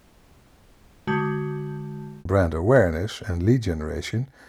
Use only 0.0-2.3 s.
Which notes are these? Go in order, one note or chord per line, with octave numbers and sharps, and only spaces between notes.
D3 G#3 F#4 A5 G6